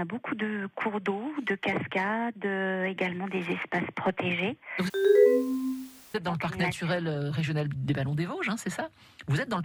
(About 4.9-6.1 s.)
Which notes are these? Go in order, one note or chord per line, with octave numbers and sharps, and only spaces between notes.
G4
G#4
B4
C4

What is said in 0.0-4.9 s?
beaucoup de cours d'eau, de cascades, euh, également des espaces protégés. Vous